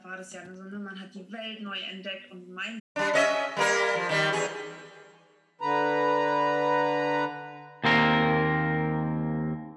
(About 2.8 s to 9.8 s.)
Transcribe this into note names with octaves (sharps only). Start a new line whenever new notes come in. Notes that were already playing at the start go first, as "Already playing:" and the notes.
G3 D4
C#4 D#5 E5
G3 A#3 A#4
F3
D#3 G3
E2 G#4
D3 B4 A#5
D#2 A#3 C4 A#4